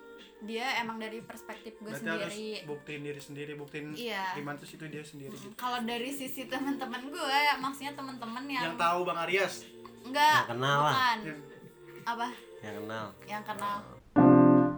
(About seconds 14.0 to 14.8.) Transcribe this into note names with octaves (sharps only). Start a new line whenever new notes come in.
C3 F3 D4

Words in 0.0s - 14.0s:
dia emang dari perspektif gue Berarti harus sendiri buktiin diri sendiri, buktiin Iya. gimana tuh itu dia sendiri gitu. kalau dari sisi teman-teman gue ya maksudnya teman-teman yang, Yang tahu Bang Arias. enggak Yang kenal lah. bukan Yang apa yang kenal yang kenal